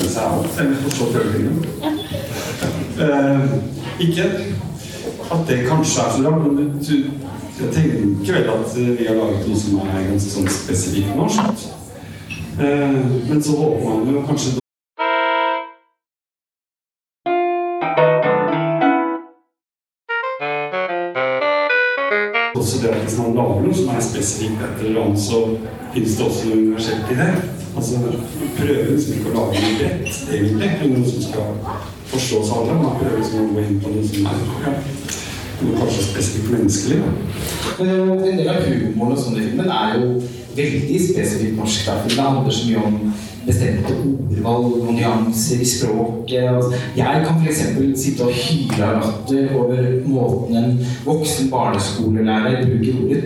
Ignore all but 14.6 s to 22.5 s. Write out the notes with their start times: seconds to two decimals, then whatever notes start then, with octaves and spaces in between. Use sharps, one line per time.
15.00 E4 A#4 C5
17.26 F4
17.81 E2 D#4 G5
17.97 A2 D#3 F#4 B4 D#5 A#5
18.22 G#2 D3 F3 B3 D4
18.48 D#3 E4
18.81 B3 C#4 E4 F#5
20.10 A#4
20.23 C5
20.40 D3
20.72 F#3
20.88 F3
21.15 C3
21.41 D4
21.69 B4
21.97 C#4
22.11 G#3
22.34 A#3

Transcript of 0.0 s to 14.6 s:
med seg alt. Eller forstått. Eh, ikke at det kanskje er så rart, men jeg tenker vel at vi har laget noe som er ganske sånn spesifikt norsk. Eh, men så håper man jo kanskje